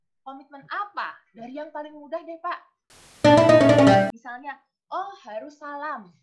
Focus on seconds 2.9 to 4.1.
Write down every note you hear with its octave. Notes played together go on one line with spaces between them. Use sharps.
D4
E4
D#4
C#4
D4
C#4
G3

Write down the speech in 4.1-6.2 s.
Misalnya oh harus salam.